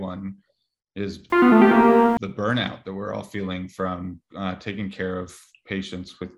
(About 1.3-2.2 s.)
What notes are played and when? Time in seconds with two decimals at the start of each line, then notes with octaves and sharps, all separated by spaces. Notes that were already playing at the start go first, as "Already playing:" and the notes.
1.32 F4
1.42 B3
1.52 A3
1.62 G4
1.71 A#3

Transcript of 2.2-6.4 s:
the burnout that we're all feeling from uh, taking care of patients with